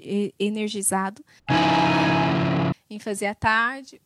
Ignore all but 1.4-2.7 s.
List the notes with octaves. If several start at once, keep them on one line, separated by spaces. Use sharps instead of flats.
C#3 F3 D#4 E4 G#5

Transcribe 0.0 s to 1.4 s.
energizado